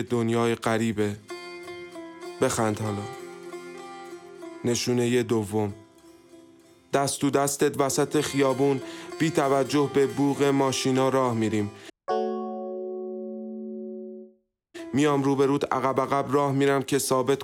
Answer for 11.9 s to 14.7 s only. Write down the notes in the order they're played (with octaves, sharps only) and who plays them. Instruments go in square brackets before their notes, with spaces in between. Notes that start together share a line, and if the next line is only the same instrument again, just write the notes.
[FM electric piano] A3 F#4 C#5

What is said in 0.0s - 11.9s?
دنیای غریبه. بخند حالا. نشونه دوم. دست تو دستت وسط خیابون بی توجه به بوغ ماشینا راه میریم.